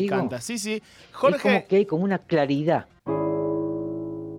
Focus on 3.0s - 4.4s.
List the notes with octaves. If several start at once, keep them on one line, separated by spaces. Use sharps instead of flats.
G#1 C#4 E4 G#4 D5 C7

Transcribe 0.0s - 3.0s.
digo? canta. Sí, sí. la luz. Es Jorge, como que hay como una claridad,